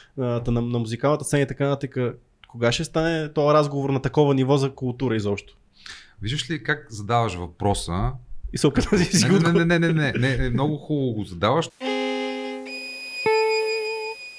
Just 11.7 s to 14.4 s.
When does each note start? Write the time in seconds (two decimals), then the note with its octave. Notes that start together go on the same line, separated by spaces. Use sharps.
11.81 C4 G#4
12.68 D#7
13.26 A4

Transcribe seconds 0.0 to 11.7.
на, на, на музикалната сцена и така нататък. Кога ще стане този разговор на такова ниво за култура изобщо? Виждаш ли как задаваш въпроса? И се да си Не, не, не, не, не, не, не, много хубаво го задаваш,